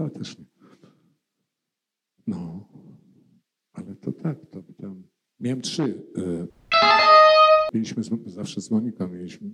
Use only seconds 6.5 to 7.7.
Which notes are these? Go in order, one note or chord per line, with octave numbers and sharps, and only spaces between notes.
E5
G#4
A5
D#5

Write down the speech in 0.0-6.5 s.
ale też nie. No, ale to tak, to tam. Miałem trzy. E,